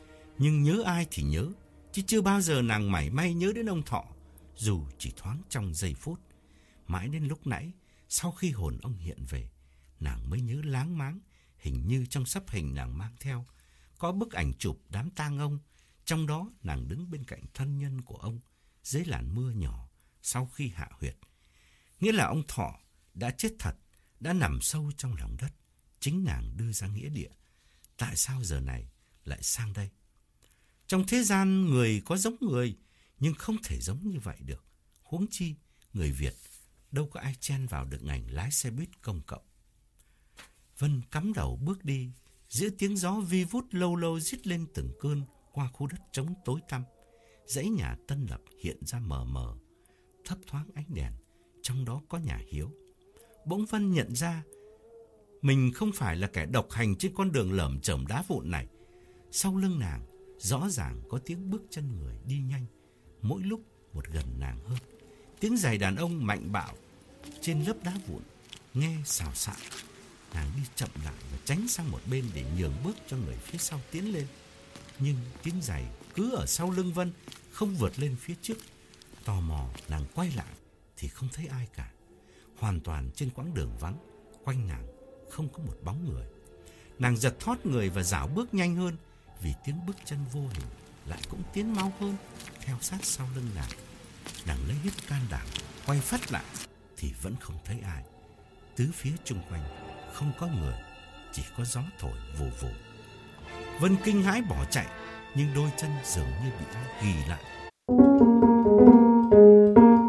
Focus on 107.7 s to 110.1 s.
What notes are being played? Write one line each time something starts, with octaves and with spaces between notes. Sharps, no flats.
B3
C#4
A#3
A#3
G#3
B3
A#3
G#3
A#3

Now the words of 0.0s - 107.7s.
Nhưng nhớ ai thì nhớ, chứ chưa bao giờ nàng mảy may nhớ đến ông Thọ, dù chỉ thoáng trong giây phút. Mãi đến lúc nãy, sau khi hồn ông hiện về, nàng mới nhớ láng máng, hình như trong sắp hình nàng mang theo, có bức ảnh chụp đám tang ông, trong đó nàng đứng bên cạnh thân nhân của ông, dưới làn mưa nhỏ, sau khi hạ huyệt. Nghĩa là ông Thọ đã chết thật, đã nằm sâu trong lòng đất. Chính nàng đưa ra nghĩa địa. Tại sao giờ này lại sang đây? Trong thế gian người có giống người, nhưng không thể giống như vậy được. Huống chi, người Việt đâu có ai chen vào được ngành lái xe buýt công cộng. Vân cắm đầu bước đi, giữa tiếng gió vi vút lâu lâu rít lên từng cơn qua khu đất trống tối tăm. Dãy nhà Tân Lập hiện ra mờ mờ, thấp thoáng ánh đèn, trong đó có nhà Hiếu. Bỗng Vân nhận ra mình không phải là kẻ độc hành trên con đường lởm chởm đá vụn này. Sau lưng nàng, rõ ràng có tiếng bước chân người đi nhanh, mỗi lúc một gần nàng hơn. Tiếng giày đàn ông mạnh bạo trên lớp đá vụn, nghe xào xạc. Nàng đi chậm lại và tránh sang một bên để nhường bước cho người phía sau tiến lên. Nhưng tiếng giày cứ ở sau lưng Vân, không vượt lên phía trước. Tò mò, nàng quay lại thì không thấy ai cả. Hoàn toàn trên quãng đường vắng, quanh nàng không có một bóng người. Nàng giật thoát người và dảo bước nhanh hơn vì tiếng bước chân vô hình lại cũng tiến mau hơn theo sát sau lưng nàng. Nàng lấy hết can đảm quay phát lại thì vẫn không thấy ai. Tứ phía chung quanh không có người, chỉ có gió thổi vù vù. Vân kinh hãi bỏ chạy, nhưng đôi chân dường như bị ai ghi lại,